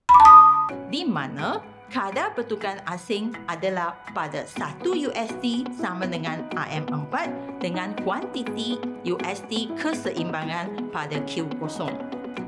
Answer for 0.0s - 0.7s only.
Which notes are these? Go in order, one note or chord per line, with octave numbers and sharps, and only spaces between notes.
B5
D6
A5
D#6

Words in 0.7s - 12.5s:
di mana kadar pertukaran asing adalah pada 1 USD sama dengan AM4 dengan kuantiti USD keseimbangan pada Q0